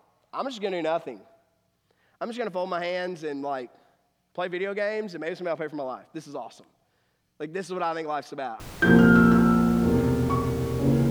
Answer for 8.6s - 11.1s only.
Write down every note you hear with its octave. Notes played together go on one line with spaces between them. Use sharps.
C2 A#2 F3 G6
F6
E6
E6
E1 E2 C3
C#6
C#2 C#3 E3 A#3 C#4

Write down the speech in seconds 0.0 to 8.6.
I'm just gonna do nothing. I'm just gonna fold my hands and like play video games and maybe somebody will pay for my life. This is awesome. Like, this is what I think life's about.